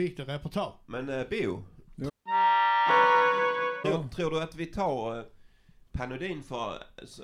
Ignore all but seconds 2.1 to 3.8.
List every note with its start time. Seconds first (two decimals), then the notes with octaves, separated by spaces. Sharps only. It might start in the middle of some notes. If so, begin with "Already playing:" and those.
2.28 G3 A#5
2.86 B4 C#5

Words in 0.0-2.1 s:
viktigt reportage. Men eh, Bo, Ja.